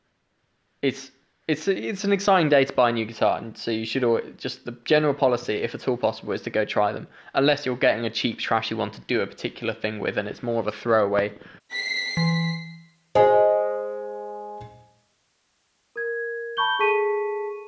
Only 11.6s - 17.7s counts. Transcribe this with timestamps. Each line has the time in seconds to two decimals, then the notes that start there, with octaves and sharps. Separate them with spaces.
11.71 B6 C7
12.17 E3
13.15 G#3 C5 G#5
15.96 A#4 G#6
16.57 A5 B5 C#6 G6 G7
16.79 G#4 A4 A5 C#6 B6 D#7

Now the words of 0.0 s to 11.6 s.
it's it's it's an exciting day to buy a new guitar, and so you should always, just the general policy, if at all possible, is to go try them, unless you're getting a cheap, trashy one to do a particular thing with, and it's more of a throwaway